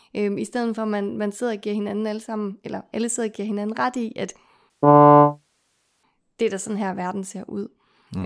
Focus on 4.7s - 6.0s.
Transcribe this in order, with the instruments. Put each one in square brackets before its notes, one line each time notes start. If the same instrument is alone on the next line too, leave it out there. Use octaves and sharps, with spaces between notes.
[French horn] D3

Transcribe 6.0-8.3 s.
det er der sådan her verden ser ud. Mm.